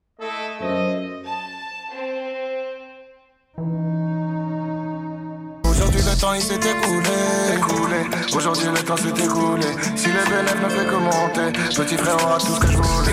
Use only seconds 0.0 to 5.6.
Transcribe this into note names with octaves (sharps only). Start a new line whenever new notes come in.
A3 E4 A4 D#5
F#2 C5 D#5
A5
C4
E3 C#4 D#4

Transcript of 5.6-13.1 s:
Aujourd'hui le temps il s'est écoulé. Aujourd'hui le temps s'est écoulé. Si le bénéfice ne fait que monter. Petit frère aura tout ce que je voulais.